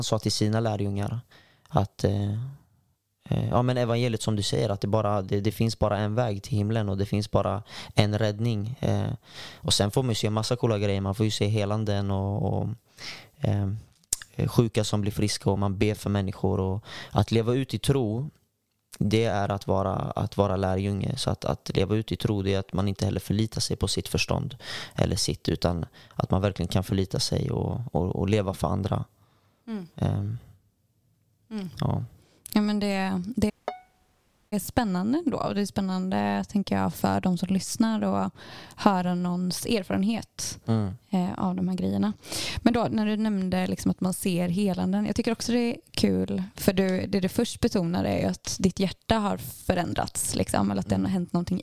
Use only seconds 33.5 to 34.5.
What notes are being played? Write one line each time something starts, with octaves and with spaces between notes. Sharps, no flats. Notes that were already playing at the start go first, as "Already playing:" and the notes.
F#5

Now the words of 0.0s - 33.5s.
sa till sina lärjungar. Att eh, eh, ja, men evangeliet som du säger, att det, bara, det, det finns bara en väg till himlen och det finns bara en räddning. Eh, och sen får man ju se massa coola grejer. Man får ju se helanden och, och eh, sjuka som blir friska och man ber för människor. Och att leva ut i tro, det är att vara, att vara lärjunge. Så att, att leva ut i tro, det är att man inte heller förlitar sig på sitt förstånd eller sitt, utan att man verkligen kan förlita sig och, och, och leva för andra. Mm. Ehm, Mm. ja. Ja, men det, det